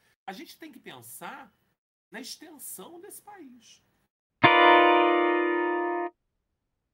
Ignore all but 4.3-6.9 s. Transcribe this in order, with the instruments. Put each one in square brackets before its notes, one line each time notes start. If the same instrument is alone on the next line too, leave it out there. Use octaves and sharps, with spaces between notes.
[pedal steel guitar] D#4 F4 A#4 B4 D5